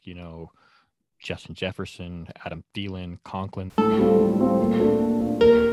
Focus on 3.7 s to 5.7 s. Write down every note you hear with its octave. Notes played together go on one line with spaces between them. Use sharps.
A2 A4
G3 C4 F4
A2
G3 C4 F4
A#2
A3 D4 F4
A#2
A3 D4 F4
D#2 A#4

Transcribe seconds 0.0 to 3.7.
You know, Justin Jefferson, Adam Thielen, Conklin.